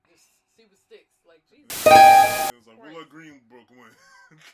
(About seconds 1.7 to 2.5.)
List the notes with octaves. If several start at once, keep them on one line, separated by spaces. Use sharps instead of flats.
D#5 G5 G#5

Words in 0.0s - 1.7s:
Just see what sticks. Like Jesus.